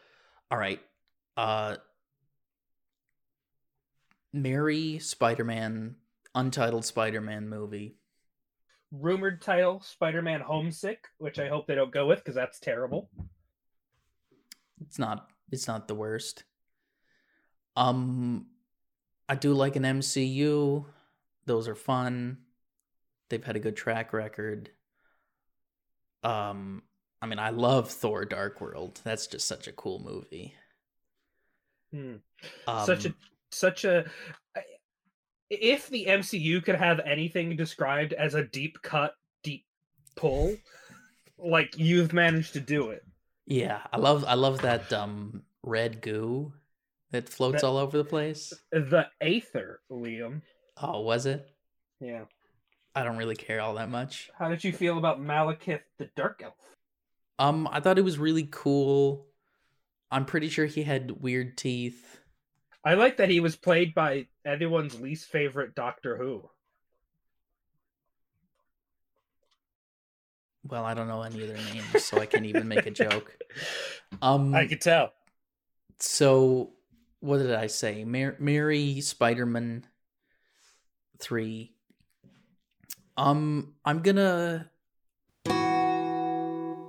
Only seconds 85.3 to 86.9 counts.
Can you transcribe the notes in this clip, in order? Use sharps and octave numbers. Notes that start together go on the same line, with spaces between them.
E3 F#4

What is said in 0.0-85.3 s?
All right. Uh Marry Spider-Man untitled Spider-Man movie. Rumored title Spider-Man Homesick, which I hope they don't go with because that's terrible. It's not it's not the worst. Um I do like an MCU. Those are fun. They've had a good track record. Um I mean I love Thor Dark World. That's just such a cool movie. Hmm. Um, such a such a if the MCU could have anything described as a deep cut, deep pull, like you've managed to do it. Yeah, I love I love that um red goo that floats all over the place. The Aether, Liam. Oh, was it? Yeah. I don't really care all that much. How did you feel about Malekith the Dark Elf? Um, I thought it was really cool. I'm pretty sure he had weird teeth. I like that he was played by everyone's least favorite Doctor Who. Well, I don't know any of their names, so I can't even make a joke. Um, I could tell. so what did I say? Mar- Marry Spider-Man three. Um, I'm gonna.